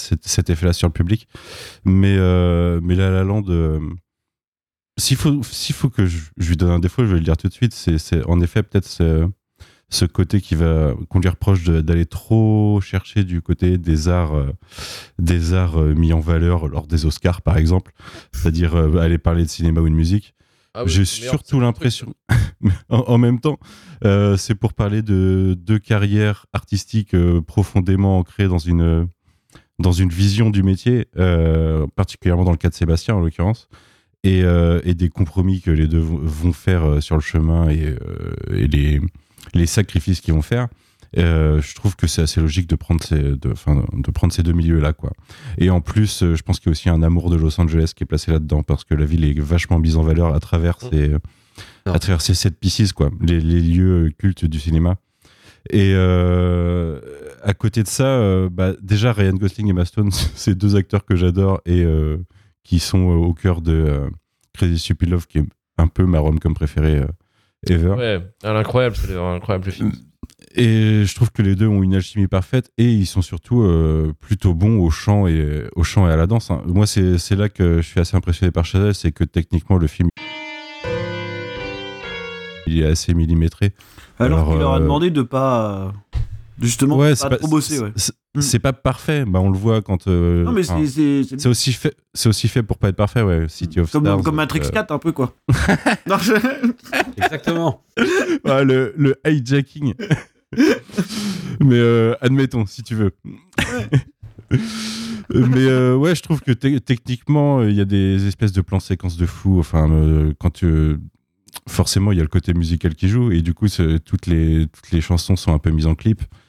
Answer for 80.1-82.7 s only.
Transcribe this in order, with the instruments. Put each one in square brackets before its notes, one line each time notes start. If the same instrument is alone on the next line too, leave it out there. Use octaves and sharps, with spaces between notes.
[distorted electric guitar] D4 [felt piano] D#4
[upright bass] G#2 C3 [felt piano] F3 [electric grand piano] B4 C5
[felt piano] G2 G3 [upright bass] C3 [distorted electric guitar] G4 G5
[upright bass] F2 [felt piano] A#4 F6 C7 [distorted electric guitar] C#5